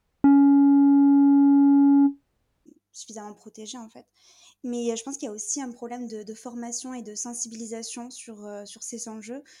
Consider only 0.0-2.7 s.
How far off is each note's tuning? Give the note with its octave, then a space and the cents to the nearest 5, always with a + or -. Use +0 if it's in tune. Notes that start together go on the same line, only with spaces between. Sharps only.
C#4 +20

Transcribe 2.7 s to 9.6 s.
suffisamment protégé en fait. Mais euh, je pense qu'il y a aussi un problème de, formation et de sensibilisation sur, euh, sur ces enjeux.